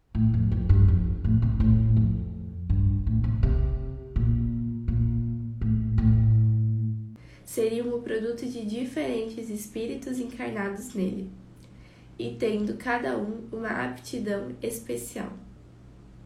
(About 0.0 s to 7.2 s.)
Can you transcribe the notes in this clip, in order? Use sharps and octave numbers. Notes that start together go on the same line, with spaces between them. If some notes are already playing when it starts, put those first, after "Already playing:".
A2
F2
F2
G2
F2
A2
C3
A2
F2
G2
A2
C3
C3
A#2
A#2
A2
A2